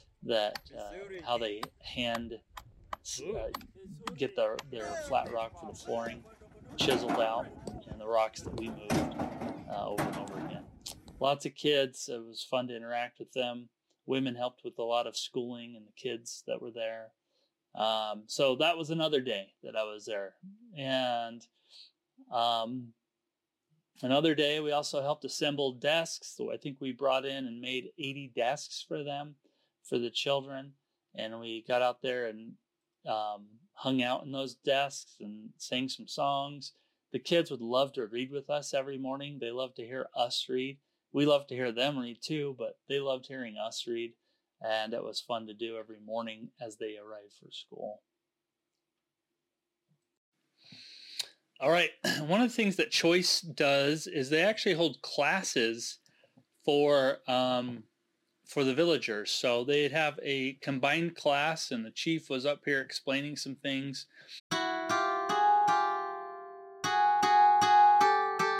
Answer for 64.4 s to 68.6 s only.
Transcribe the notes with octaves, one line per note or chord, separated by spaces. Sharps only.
E4 F#4
F4 G4
F#4 G#4
F4 G4
F#4 G#4
F#4 G#4
F#4 G#4
G4 A4
G4 A4